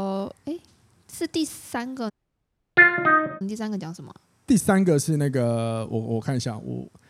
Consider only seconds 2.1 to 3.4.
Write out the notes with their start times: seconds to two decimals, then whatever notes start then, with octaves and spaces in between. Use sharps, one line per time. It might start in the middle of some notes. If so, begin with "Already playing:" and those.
2.77 F4
3.05 D#4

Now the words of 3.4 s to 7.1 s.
你第三个讲什么？第三个是那个，我我看一下，我